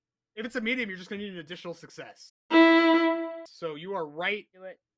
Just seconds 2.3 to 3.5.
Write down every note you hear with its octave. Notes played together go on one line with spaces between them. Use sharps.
E4